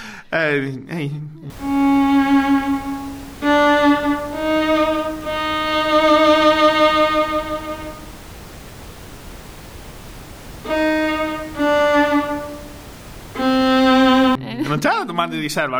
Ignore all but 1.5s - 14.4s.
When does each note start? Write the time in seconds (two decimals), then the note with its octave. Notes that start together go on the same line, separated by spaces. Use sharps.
1.63 C#4
3.43 D4
4.34 D#4
5.25 D#4
10.67 D#4
11.57 D4
13.38 C4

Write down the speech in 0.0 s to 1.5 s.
Eh, ehi,